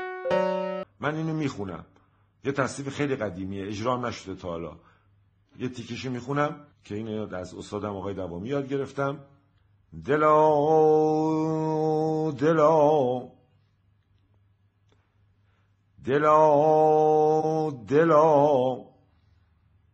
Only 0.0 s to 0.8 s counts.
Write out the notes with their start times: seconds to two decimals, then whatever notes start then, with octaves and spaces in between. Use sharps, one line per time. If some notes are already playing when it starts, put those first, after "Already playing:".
Already playing: F#4
0.25 C5
0.31 F#3 D5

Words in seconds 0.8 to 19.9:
من اینو می‌خونم. یه تصنیف خیلی قدیمیه. اجرا نشده تا حالا. یه تیکشی می‌خونم که اینو از استادم آقای دوامی یاد گرفتم. دلا دلا. دلا دلا.